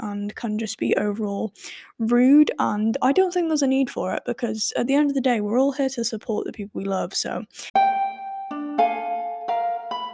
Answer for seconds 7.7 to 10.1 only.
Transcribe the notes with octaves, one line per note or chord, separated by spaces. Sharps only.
G5
D4
A4 F5 G#5
A#4 F5
B5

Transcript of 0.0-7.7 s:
and can just be overall rude and I don't think there's a need for it because at the end of the day we're all here to support the people we love so